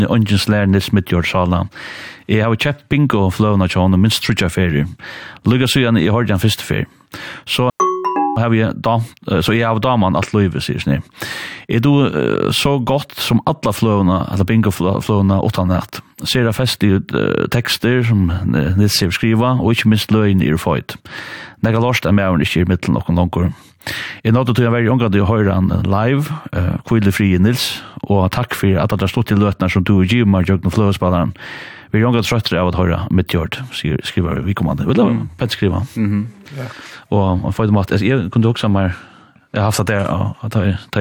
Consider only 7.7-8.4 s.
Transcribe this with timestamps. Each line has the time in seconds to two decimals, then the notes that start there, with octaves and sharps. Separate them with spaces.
7.80 F#4 C#6
8.05 B5
8.16 D4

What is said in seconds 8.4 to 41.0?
har vi da, så jeg har daman alt løyve, sier sni. Jeg do så godt som alla fløvna, alla bingo fløvna, åttan natt. Ser jeg fest i uh, tekster som Nils ser skriva, og ikke minst løgn i ruføyt. Nega lorst er med ikke i middelen noen langer. Jeg nådde til å være unga til å høre han live, uh, kvile fri Nils, og takk for at det har stått i løtene som du og Jimar, Jøgn og Fløvespalleren. Vi er jongat trøttere av å høre mitt Midtjord, skriver vi kommande. Vil du laver pent skriva. Og og for det måte, jeg kunne også mer, jeg har haft det der, og ta